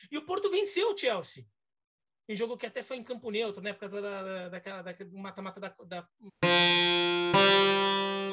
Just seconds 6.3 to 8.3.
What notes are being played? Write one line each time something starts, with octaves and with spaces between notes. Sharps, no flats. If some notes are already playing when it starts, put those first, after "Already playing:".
F3
G3